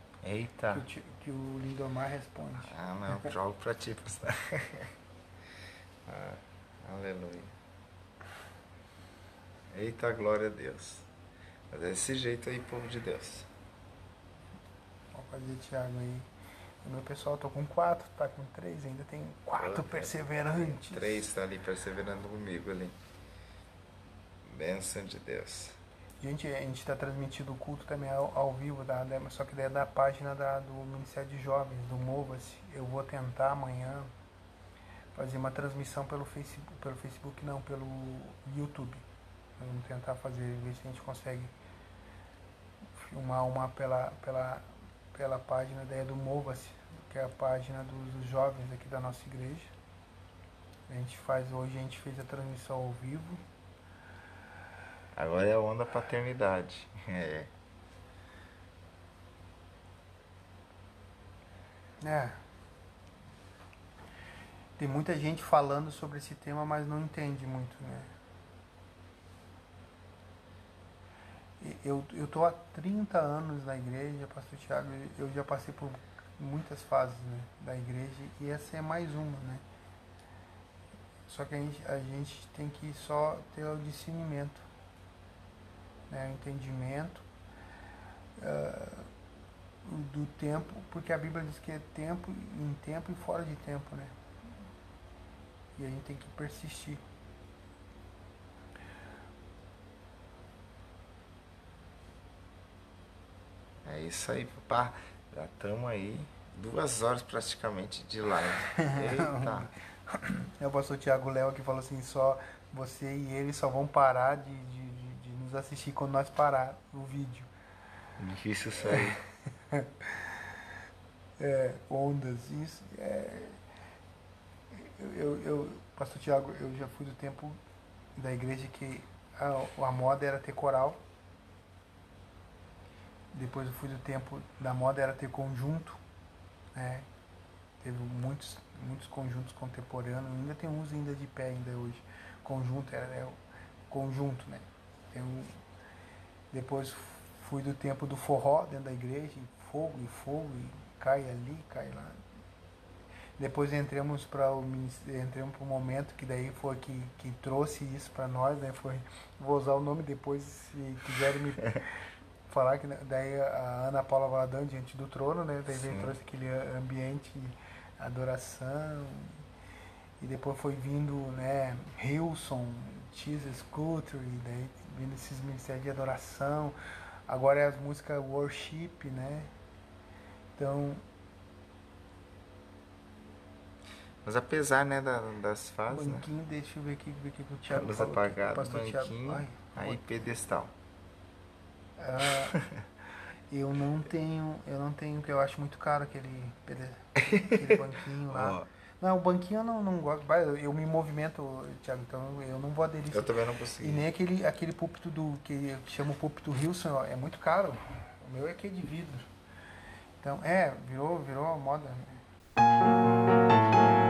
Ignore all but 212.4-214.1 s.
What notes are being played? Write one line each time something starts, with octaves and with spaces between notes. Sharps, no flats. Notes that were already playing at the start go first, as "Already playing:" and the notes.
A#2 G#5
F#3 A#3
A#2
F#3 A#3
A2 A5
F#3 A#3 G#5